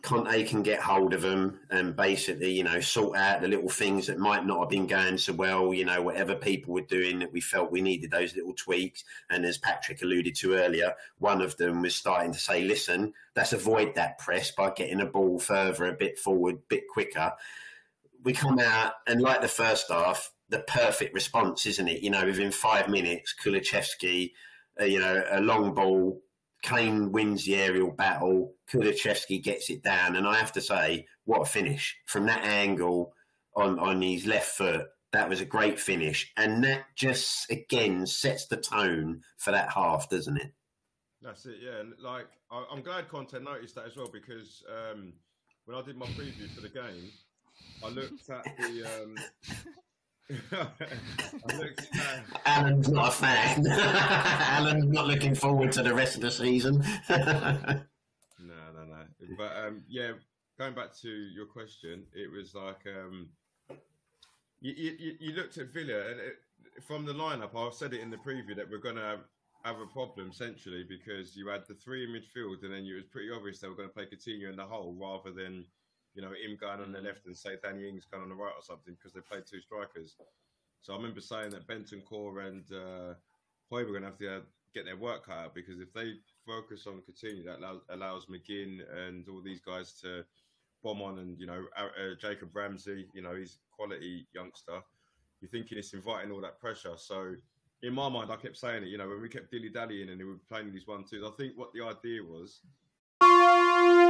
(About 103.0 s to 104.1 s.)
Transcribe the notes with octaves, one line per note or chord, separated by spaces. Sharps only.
F4 C#6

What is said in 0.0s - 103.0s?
Conte can get hold of them and basically, you know, sort out the little things that might not have been going so well. You know, whatever people were doing that we felt we needed those little tweaks. And as Patrick alluded to earlier, one of them was starting to say, "Listen, let's avoid that press by getting a ball further, a bit forward, a bit quicker." we come out and like the first half, the perfect response, isn't it? You know, within five minutes, Kulusevski, uh, you know, a long ball, Kane wins the aerial battle, Kulusevski gets it down, and I have to say, what a finish from that angle on on his left foot. That was a great finish, and that just again sets the tone for that half, doesn't it? That's it, yeah. Like I, am glad Conte noticed that as well because um, when I did my preview for the game, I looked at the. Um, looked at... Alan's not a fan. Alan's not looking forward to the rest of the season. no, no, no. But um, yeah, going back to your question, it was like um, you, you, you, looked at Villa, and it, from the lineup, I said it in the preview that we're going to have, have, a problem centrally because you had the three in midfield, and then it was pretty obvious they were going to play Coutinho in the hole rather than you know, him going on the left and say Danny Ings going on the right or something because they played two strikers. So I remember saying that Bentancur and uh, Hoy were going to have to uh, get their work cut out because if they focus on Coutinho, that allows, allows McGinn and all these guys to bomb on and, you know, uh, Jacob Ramsey, you know, he's quality youngster. You're thinking it's inviting all that pressure. So in my mind, I kept saying it, you know, when we kept dilly dallying and we were playing these one twos, I think what the idea was